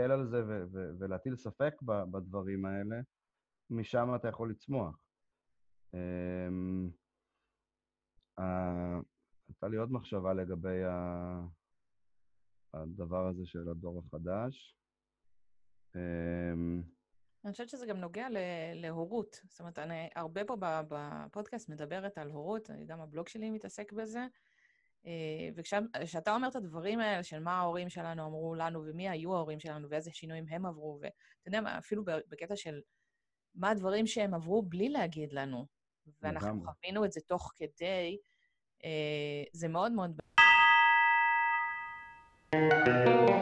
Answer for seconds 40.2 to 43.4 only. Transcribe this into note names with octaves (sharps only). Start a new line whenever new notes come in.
A#5 D#6 G#6 B6 E7 G7
D#3
F#5
B2
A#3
G3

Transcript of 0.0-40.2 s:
על זה ו, ו, ולהטיל ספק בדברים האלה, משם אתה יכול לצמוח. אמ, הייתה לי עוד מחשבה לגבי הדבר הזה של הדור החדש. אמ, אני חושבת שזה גם נוגע להורות. זאת אומרת, אני הרבה פה בפודקאסט מדברת על הורות, גם הבלוג שלי מתעסק בזה. אה, וכשאתה אומר את הדברים האלה של מה ההורים שלנו אמרו לנו, ומי היו ההורים שלנו, ואיזה שינויים הם עברו, ואתה יודע מה, אפילו בקטע של מה הדברים שהם עברו בלי להגיד לנו, ואנחנו חווינו את זה תוך כדי, אה, זה מאוד מאוד